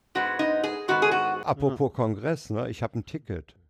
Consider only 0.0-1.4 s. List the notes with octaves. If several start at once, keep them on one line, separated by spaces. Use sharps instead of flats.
G#2 G#3 B3 F#4
D#4
G#4
G#2 D#3 B3 F#4
G#4
F#4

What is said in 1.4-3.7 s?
apropos Kongress, ne? Ich habe ein Ticket.